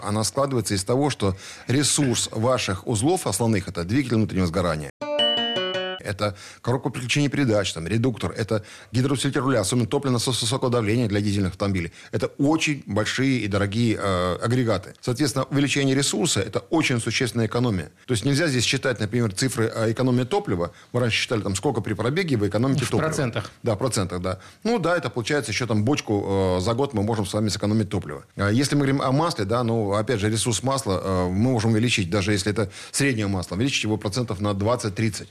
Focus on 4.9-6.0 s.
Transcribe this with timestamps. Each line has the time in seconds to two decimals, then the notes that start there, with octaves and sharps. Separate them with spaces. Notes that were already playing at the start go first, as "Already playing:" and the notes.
5.01 D4
5.19 A#3 F#7
5.37 A#3
5.56 F#3
5.74 F#3